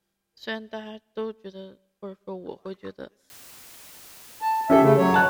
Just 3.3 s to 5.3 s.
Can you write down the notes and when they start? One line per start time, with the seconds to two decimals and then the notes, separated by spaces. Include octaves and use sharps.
4.42 A5
4.70 C#4 G4 A4 E5
4.82 C#3 A3
4.98 F#3 C#5
5.14 A5 F#6